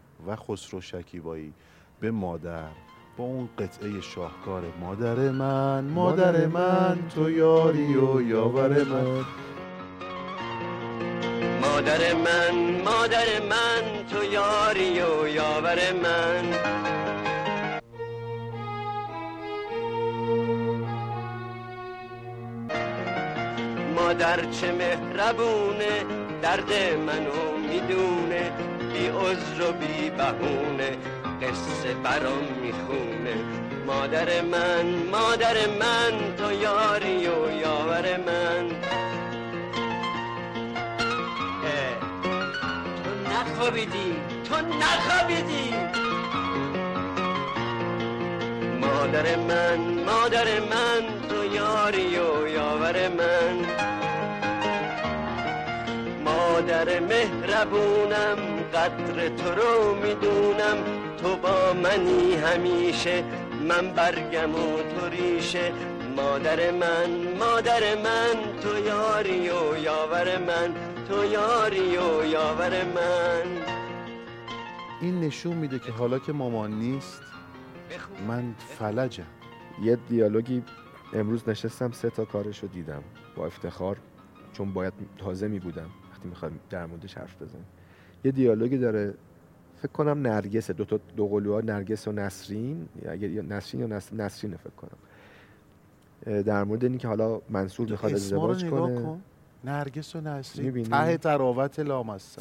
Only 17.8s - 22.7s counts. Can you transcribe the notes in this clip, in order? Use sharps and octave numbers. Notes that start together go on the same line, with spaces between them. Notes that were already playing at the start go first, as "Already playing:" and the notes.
Already playing: A#2
A#4
G#4
E4
G#4
A#2 A#4
G#4
F#4
A#2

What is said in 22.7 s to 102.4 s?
مادر چه مهربونه درد منو می‌دونه. بی عذر و بی بهونه قصه برام می‌خونه. مادر من مادر من تو یاری و یاور من. تو نخوابیدی تو نخوابیدی. مادر من مادر من تو یاری و یاور من. مادر مهربونم قدر تو رو می‌دونم. تو با منی همیشه من برگم و تو ریشه. مادر من مادر من تو یاری و یاور من تو یاری و یاور من. این نشون میده که حالا که مامان نیست من فلجم. یه دیالوگی امروز نشستم سه تا کارش رو دیدم. با افتخار چون باید تازه می بودم وقتی می‌خوایم در موردش حرف بزنیم. یه دیالوگی داره فکر کنم نرگس دو تا دو قلوها نرگس و نسرین. یا نسرین یا نس... نسرین فکر کنم. در مورد اینی که حالا منصور می‌خواد ازدواج کنه. کن. نرگس و نسرین؟ ته تراوت لامصب.